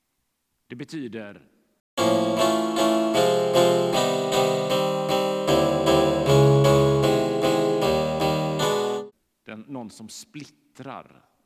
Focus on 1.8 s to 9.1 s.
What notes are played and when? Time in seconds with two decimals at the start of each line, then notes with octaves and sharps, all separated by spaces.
1.98 A2 F3 A#3 C#4
2.37 E3 A3 C#4 F4
2.76 E3 A3 C#4 F4
3.14 C3 F3 G#3 C4 F4
3.54 C3 F3 G#3 C4 F4
3.93 C3 D#3 G3 B3 D#4
4.32 C3 D#3 G3 B3 D#4
4.70 D#3 G3 C4
5.09 D#3 G3 C4
5.48 D#2 D3 G3 C4 E4
5.86 D#2 D3 G3 C4 E4
6.26 C#2 C#3 E3 G#3 C#4
6.64 C#2 C#3 E3 G#3 C#4
7.03 E2 C3 D#3 G#3
7.42 E2 C3 D#3 G#3
7.82 D#2 D#3 G3
8.20 D#2 D#3 G3
8.59 B2 G#3 B3 D4